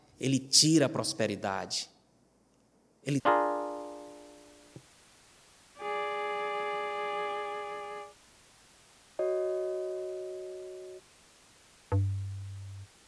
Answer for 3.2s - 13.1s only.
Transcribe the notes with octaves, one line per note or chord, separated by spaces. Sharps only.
D4 F4 G#4 A#4
G#4 D5
F#4 C#5 D#5
G2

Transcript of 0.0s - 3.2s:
Ele tira a prosperidade, Ele